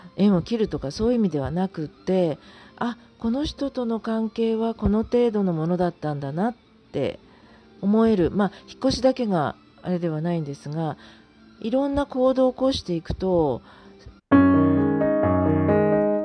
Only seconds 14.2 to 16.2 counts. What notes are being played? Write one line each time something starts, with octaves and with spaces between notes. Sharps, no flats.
F#2 C#4
D#3
G#3
D#4
F#2
D#3
G#3
D#4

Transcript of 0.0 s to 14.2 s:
縁を切るとかそういう意味ではなくって、あ、この人との関係はこの程度のものだったんだなって思える。まあ、引っ越しだけがあれではないんですが、いろんな行動を起こしていくと、